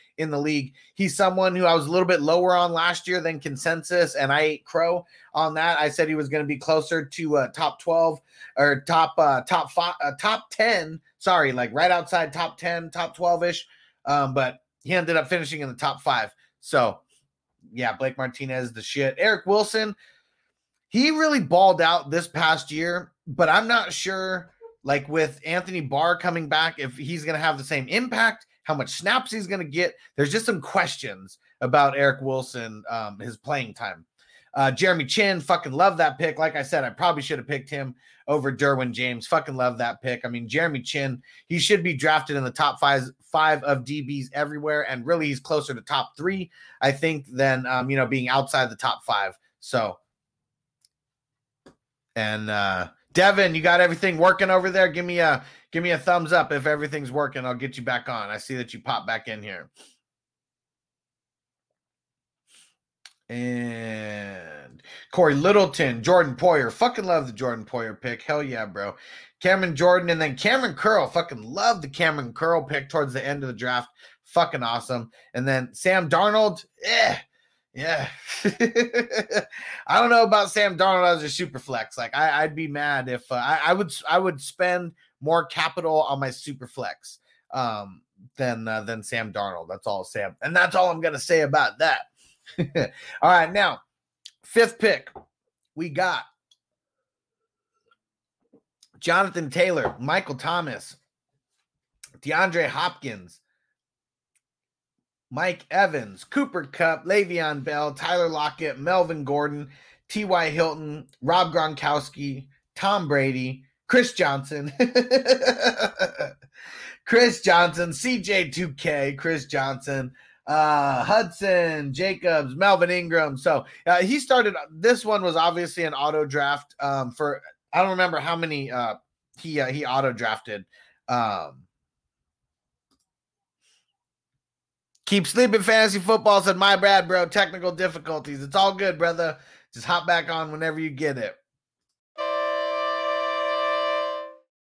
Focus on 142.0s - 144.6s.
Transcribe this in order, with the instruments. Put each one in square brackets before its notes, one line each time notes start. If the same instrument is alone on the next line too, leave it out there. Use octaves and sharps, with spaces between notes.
[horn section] E4 C5 D5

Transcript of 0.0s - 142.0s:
in the league. He's someone who I was a little bit lower on last year than consensus, and I ate crow on that. I said he was going to be closer to uh, top twelve or top uh, top five, uh, top ten. Sorry, like right outside top ten, top twelve ish. Um, but he ended up finishing in the top five. So, yeah, Blake Martinez, the shit. Eric Wilson, he really balled out this past year, but I'm not sure, like with Anthony Barr coming back, if he's going to have the same impact, how much snaps he's going to get. There's just some questions about Eric Wilson, um, his playing time. Uh, Jeremy Chinn, fucking love that pick. Like I said, I probably should have picked him over Derwin James. Fucking love that pick. I mean, Jeremy Chinn, he should be drafted in the top five five of DBs everywhere, and really he's closer to top three, I think, than um, you know being outside the top five. So, and uh, Devin, you got everything working over there? Give me a give me a thumbs up if everything's working. I'll get you back on. I see that you pop back in here. And Corey Littleton, Jordan Poyer. Fucking love the Jordan Poyer pick. Hell yeah, bro. Cameron Jordan and then Kamren Curl. Fucking love the Kamren Curl pick towards the end of the draft. Fucking awesome. And then Sam Darnold. Eh, yeah. I don't know about Sam Darnold as a super flex. Like I, would be mad if uh, I, I, would I would spend more capital on my super flex um, than uh, than Sam Darnold. That's all Sam. And that's all I'm gonna say about that. All right, now fifth pick, we got Jonathan Taylor, Michael Thomas, DeAndre Hopkins, Mike Evans, Cooper Kupp, Le'Veon Bell, Tyler Lockett, Melvin Gordon, T.Y. Hilton, Rob Gronkowski, Tom Brady, Chris Johnson, Chris Johnson, CJ2K, Chris Johnson, uh Hudson, Jacobs, Melvin Ingram. So uh, he started this one was obviously an auto draft um for I don't remember how many uh he uh, he auto drafted. Um Keep sleeping fantasy football said my bad, bro. Technical difficulties. It's all good, brother. Just hop back on whenever you get it.